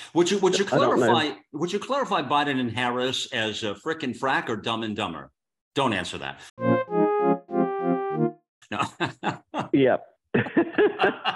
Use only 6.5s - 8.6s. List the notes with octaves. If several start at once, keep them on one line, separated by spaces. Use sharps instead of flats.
A#2 F3 A#3 C#4 F4 C5
F3 G#3 D#4 G#4
F3 G#3 C#4 F4
F3 G#3 C4 F4 G4
F3 C4 F4
D#3 A#3 F4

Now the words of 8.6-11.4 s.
No. yep.